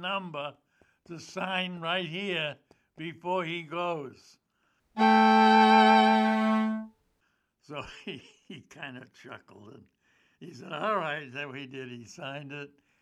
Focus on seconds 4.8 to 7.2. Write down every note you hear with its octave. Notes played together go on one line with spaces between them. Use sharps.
A3 A4 G5